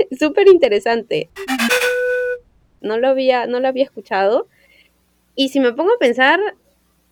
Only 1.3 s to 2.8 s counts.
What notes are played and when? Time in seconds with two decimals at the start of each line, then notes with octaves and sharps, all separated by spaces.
1.37 G4
1.48 C4
1.59 A#3
1.70 B4
1.81 B4